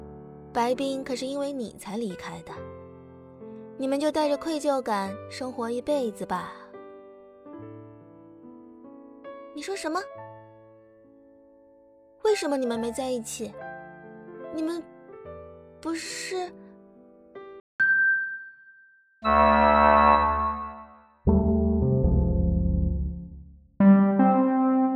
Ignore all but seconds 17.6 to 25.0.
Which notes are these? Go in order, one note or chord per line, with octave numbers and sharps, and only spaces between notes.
G6
D2 A3 E6
D#2 G3 A3
C3
F#1 C#2 F3
G3
C4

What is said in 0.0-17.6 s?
白冰可是因为你才离开的。你们就带着愧疚感生活一辈子吧。你说什么？为什么你们没在一起？你们不是